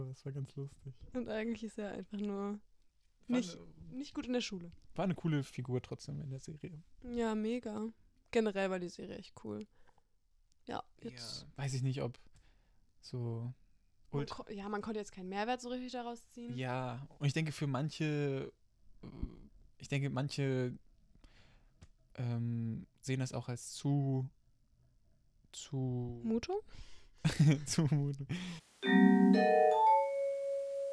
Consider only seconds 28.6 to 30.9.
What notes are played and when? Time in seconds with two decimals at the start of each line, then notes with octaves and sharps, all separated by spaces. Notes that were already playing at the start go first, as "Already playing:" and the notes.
28.83 F#3 G3 A#3 C4 G4
29.33 A4 A#4 D#5 F#5 G5
29.71 A5
29.87 C#5